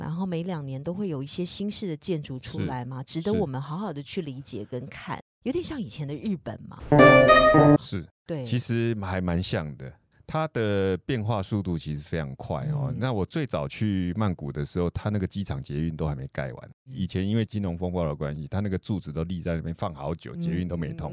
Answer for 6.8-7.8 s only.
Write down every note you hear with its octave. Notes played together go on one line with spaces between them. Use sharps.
D3
C3 D5
D#5
D#3
D3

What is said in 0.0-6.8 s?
然后每两年都会有一些新式的建筑出来吗？值得我们好好的去理解跟看，有点像以前的日本嘛。